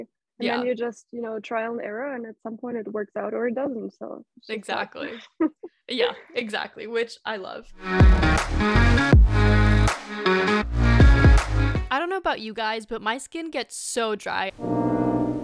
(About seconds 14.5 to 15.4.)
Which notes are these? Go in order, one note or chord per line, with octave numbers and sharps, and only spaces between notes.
B1 C3 A#3 D4